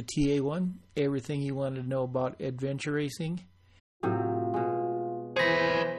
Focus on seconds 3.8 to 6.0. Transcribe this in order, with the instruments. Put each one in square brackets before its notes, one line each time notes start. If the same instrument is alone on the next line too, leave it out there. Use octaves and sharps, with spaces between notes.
[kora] A2 C3 F#3 [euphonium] F4
[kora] B2 G#3
[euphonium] E3 [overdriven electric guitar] G#4 B4 [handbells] C5 A#6